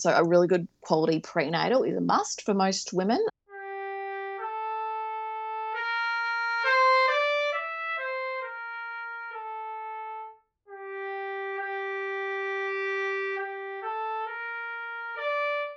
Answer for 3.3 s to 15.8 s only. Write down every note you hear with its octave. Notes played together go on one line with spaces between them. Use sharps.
G4
A4
A#4
C5
D5
E5
C5
A#4
A4
G4
G4
G4
A4
A#4
D5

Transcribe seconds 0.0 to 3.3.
So a really good quality prenatal is a must for most women.